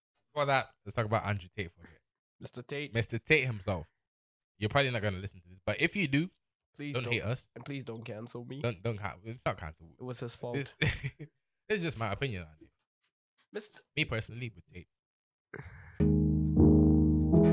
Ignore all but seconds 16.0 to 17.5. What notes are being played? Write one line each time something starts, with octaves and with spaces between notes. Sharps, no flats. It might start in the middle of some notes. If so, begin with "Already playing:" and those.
Already playing: D#2 D#3 G#3
D#2 D#3 G#3
E3 G#3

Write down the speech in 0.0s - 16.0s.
Before that, let's talk about Andrew Tate for a bit. Mr. Tate, Mr. Tate himself. You're probably not going to listen to this, but if you do, please don't, don't, hate us. and please don't cancel me. Don't don't It's not cancel. It was his fault. This, is just my opinion on it. Mr. Me personally, with Tate,